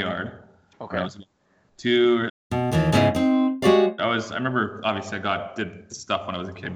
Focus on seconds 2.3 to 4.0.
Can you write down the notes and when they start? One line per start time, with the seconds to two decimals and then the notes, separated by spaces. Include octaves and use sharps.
2.51 B2
2.72 D#2 D#3 E3 F4
2.92 G#2 C#3 B3 C4 E4 D#5
3.15 C4 D#4
3.62 G#3 F#4 G4 C#5 D5 F5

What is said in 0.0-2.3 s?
yard. Okay. I was two.